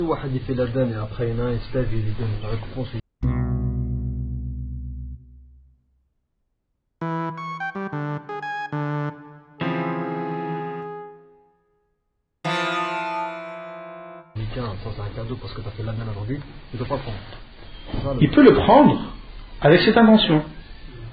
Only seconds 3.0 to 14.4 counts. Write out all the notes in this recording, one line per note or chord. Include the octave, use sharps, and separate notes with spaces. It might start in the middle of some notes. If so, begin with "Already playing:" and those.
C2 B2
E3
C#6
G5
G3
D3
G#4
G#5
D3
C#3 E3 F3 C4 G#4
E3 F3